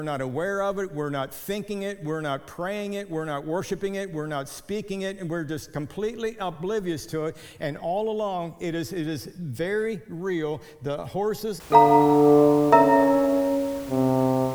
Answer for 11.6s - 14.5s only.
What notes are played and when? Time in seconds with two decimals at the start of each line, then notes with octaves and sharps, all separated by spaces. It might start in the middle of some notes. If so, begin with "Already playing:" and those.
11.72 D3 A4 F5 A#5
12.72 C#4 A#4 E5 A#5
13.90 C3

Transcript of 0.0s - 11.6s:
not aware of it. We're not thinking it. We're not praying it. We're not worshiping it. We're not speaking it. And we're just completely oblivious to it. And all along, it is, it is very real. The horses